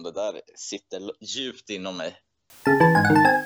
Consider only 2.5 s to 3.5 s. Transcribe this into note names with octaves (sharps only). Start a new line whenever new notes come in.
C#3 A5
E3 A5
G#2 G#5
F#5
D#3
A5
C4 G#5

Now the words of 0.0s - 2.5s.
Det där sitter djupt inom mig.